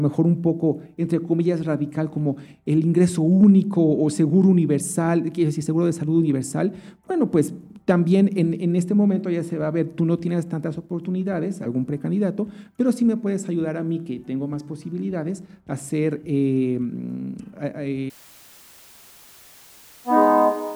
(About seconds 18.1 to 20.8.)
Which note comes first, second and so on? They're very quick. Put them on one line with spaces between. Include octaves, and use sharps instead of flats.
B3 D#4 G#3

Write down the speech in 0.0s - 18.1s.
mejor un poco, entre comillas, radical, como el ingreso único o seguro universal, quiere decir seguro de salud universal, bueno, pues también en, este momento ya se va a ver, tú no tienes tantas oportunidades, algún precandidato, pero sí me puedes ayudar a mí, que tengo más posibilidades, a ser, eh,